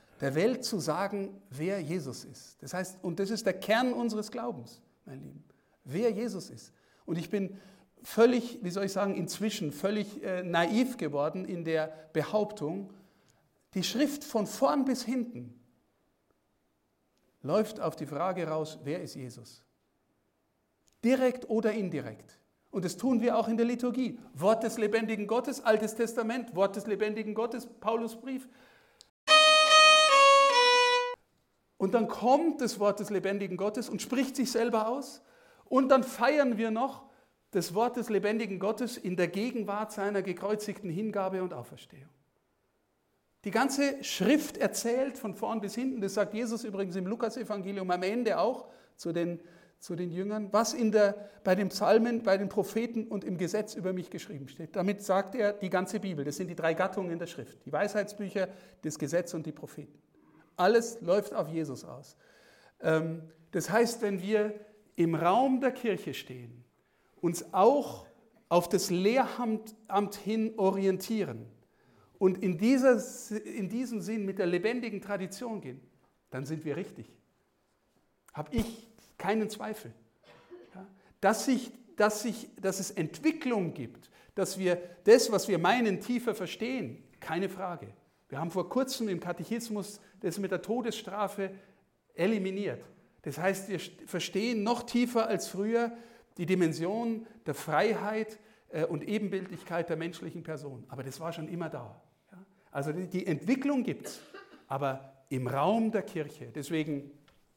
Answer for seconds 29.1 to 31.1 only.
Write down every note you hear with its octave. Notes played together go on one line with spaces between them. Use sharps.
D#5
D#5
C#5
B4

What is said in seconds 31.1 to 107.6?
Und dann kommt das Wort des lebendigen Gottes und spricht sich selber aus. Und dann feiern wir noch das Wort des lebendigen Gottes in der Gegenwart seiner gekreuzigten Hingabe und Auferstehung. Die ganze Schrift erzählt von vorn bis hinten, das sagt Jesus übrigens im Lukasevangelium am Ende auch zu den zu den Jüngern, was in der, bei den Psalmen, bei den Propheten und im Gesetz über mich geschrieben steht. Damit sagt er die ganze Bibel. Das sind die drei Gattungen in der Schrift. Die Weisheitsbücher, das Gesetz und die Propheten. Alles läuft auf Jesus aus. Ähm, das heißt, wenn wir im Raum der Kirche stehen, uns auch auf das Lehramt hin orientieren und in, dieser, in diesem Sinn mit der lebendigen Tradition gehen, dann sind wir richtig. Habe ich keinen Zweifel. Ja, dass, sich, dass, sich, dass es Entwicklung gibt, dass wir das, was wir meinen, tiefer verstehen, keine Frage. Wir haben vor kurzem im Katechismus das mit der Todesstrafe eliminiert. Das heißt, wir verstehen noch tiefer als früher die Dimension der Freiheit äh, und Ebenbildlichkeit der menschlichen Person. Aber das war schon immer da. Also die Entwicklung gibt es, aber im Raum der Kirche. Deswegen